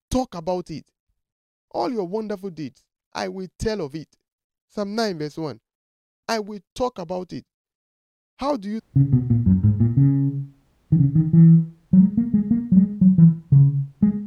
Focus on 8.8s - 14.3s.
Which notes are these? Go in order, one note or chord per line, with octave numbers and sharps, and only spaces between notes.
C#3
B2
A#2
F#2
G#2
A#2
C#3
D#3
C#3
D#3
E3
F#3
G#3
A#3
G#3
A#3
F#3
G#3
F#3
E3
C#3
G#3